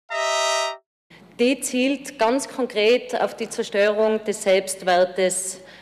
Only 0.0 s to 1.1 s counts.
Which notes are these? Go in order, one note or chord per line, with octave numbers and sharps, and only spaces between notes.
G4 D#5 E5 A#5